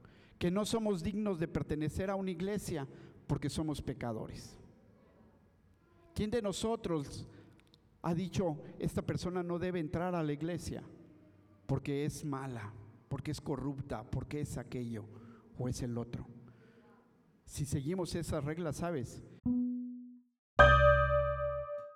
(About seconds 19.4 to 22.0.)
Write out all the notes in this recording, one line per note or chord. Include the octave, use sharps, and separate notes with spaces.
B3
C2 D5 D#6 G6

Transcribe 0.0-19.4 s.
Que no somos dignos de pertenecer a una iglesia porque somos pecadores. ¿Quién de nosotros ha dicho, esta persona no debe entrar a la iglesia porque es mala, porque es corrupta, porque es aquello o es el otro? Si seguimos esas reglas, sabes,